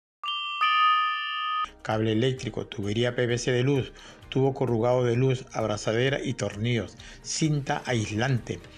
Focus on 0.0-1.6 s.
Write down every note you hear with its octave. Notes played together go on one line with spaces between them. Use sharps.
D6 F7 G7
D#6 A6 D7 F#7 G7